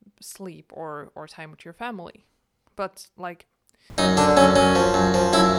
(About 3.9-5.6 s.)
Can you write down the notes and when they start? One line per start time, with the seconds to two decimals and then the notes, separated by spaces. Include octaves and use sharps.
3.98 F#2 D#4
4.17 D3 D4
4.37 F#2 C#4
4.56 F#2 C#4
4.75 F3
4.94 F#2
5.14 F3
5.33 F#2 E4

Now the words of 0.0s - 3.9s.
sleep or or time with your family. But like